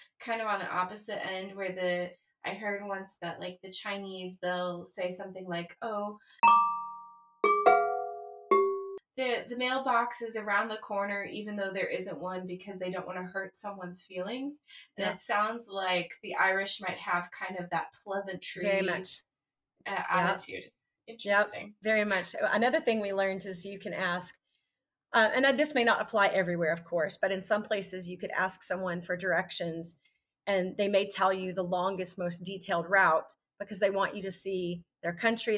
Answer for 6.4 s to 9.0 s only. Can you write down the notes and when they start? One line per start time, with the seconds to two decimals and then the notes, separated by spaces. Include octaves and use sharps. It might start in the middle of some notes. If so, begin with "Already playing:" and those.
6.43 A#5 D6
7.44 G#4 D6
7.66 G#4 B4 F5 F#5
8.51 G4